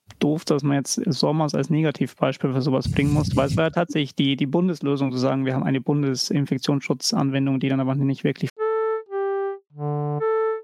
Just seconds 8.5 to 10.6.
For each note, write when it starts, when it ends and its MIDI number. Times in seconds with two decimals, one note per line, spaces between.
8.59 8.97 69
9.09 9.52 67
9.73 10.17 50
10.20 10.55 69